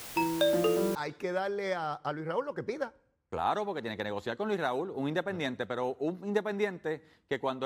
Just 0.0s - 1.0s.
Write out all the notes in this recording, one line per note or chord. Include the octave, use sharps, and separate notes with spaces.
E3 A#5
D5
F3
A4
G3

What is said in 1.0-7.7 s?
Hay que darle, a, Luis Raúl lo que pida. Claro, porque tiene que negociar con Luis Raúl, un independiente, pero un independiente que cuando